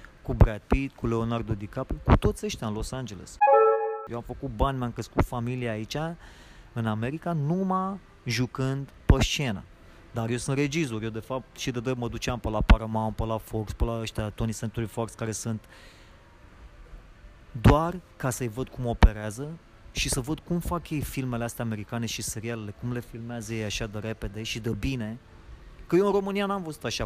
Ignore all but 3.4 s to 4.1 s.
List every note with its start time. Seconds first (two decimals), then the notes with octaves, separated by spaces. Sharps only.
3.42 G#5
3.47 C#5
3.53 A4